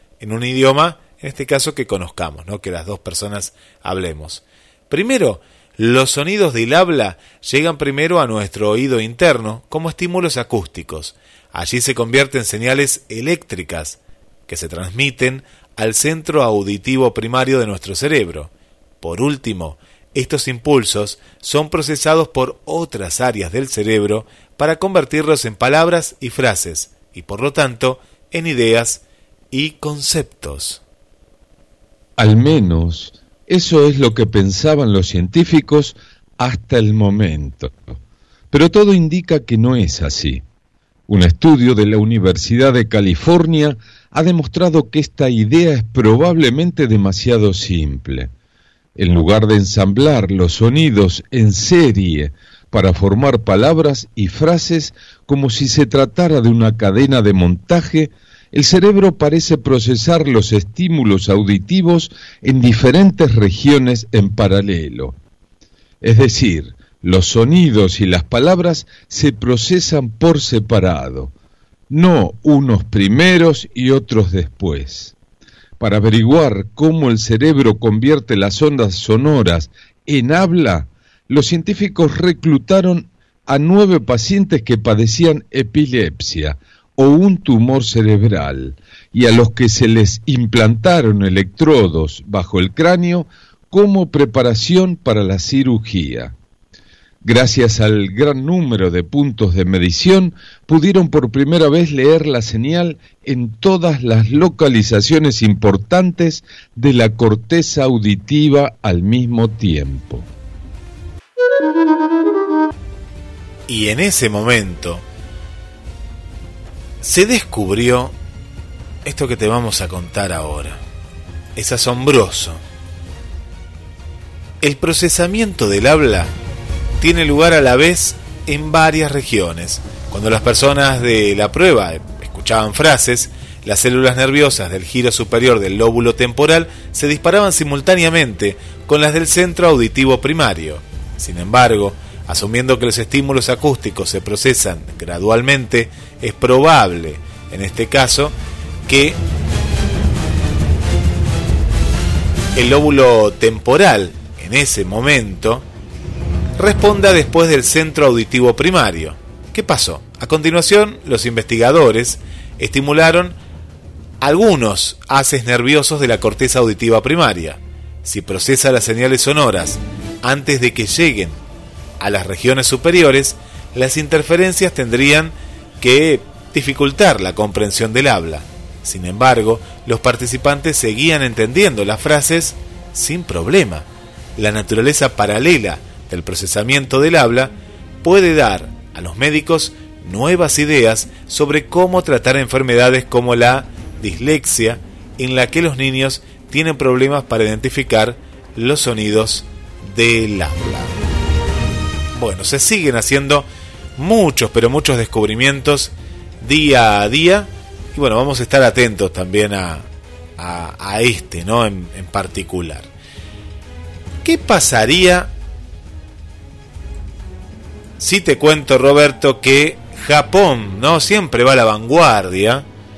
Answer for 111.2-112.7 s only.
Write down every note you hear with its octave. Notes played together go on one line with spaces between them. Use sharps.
B4
C#5
D#4
E4
D#4
D#4
E4
G#4
G4
D#4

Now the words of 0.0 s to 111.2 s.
en un idioma, en este caso que conozcamos, ¿no? que las dos personas hablemos. Primero, los sonidos del habla llegan primero a nuestro oído interno como estímulos acústicos. Allí se convierten en señales eléctricas que se transmiten al centro auditivo primario de nuestro cerebro. Por último, estos impulsos son procesados por otras áreas del cerebro para convertirlos en palabras y frases, y por lo tanto en ideas y conceptos. Al menos eso es lo que pensaban los científicos hasta el momento. Pero todo indica que no es así. Un estudio de la Universidad de California ha demostrado que esta idea es probablemente demasiado simple. En lugar de ensamblar los sonidos en serie para formar palabras y frases como si se tratara de una cadena de montaje, el cerebro parece procesar los estímulos auditivos en diferentes regiones en paralelo. Es decir, los sonidos y las palabras se procesan por separado no unos primeros y otros después. Para averiguar cómo el cerebro convierte las ondas sonoras en habla, los científicos reclutaron a nueve pacientes que padecían epilepsia o un tumor cerebral y a los que se les implantaron electrodos bajo el cráneo como preparación para la cirugía. Gracias al gran número de puntos de medición, pudieron por primera vez leer la señal en todas las localizaciones importantes de la corteza auditiva al mismo tiempo.